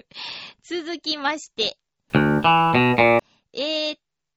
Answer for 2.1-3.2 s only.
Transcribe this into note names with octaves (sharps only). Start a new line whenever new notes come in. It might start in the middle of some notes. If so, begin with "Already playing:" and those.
D2
E3
B2
A#2